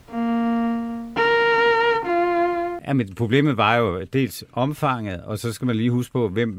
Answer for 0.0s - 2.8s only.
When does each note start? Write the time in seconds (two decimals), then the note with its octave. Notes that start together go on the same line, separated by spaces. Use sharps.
0.10 A#3
1.17 A#4
2.06 F4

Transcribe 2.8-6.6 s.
Ja, men problemet var jo dels omfanget, og så skal man lige huske på, hvem